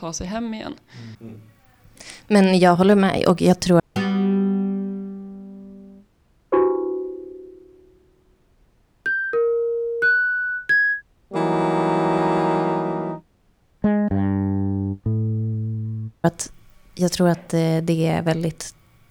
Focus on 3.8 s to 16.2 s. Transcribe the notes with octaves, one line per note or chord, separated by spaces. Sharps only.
G3 B3 F#4
D4 E4 F#4 G4 B4 C5
G6
A#4
F#6
G#6
E3 F#3 G3 A#3 D#4
G#3
G2
A2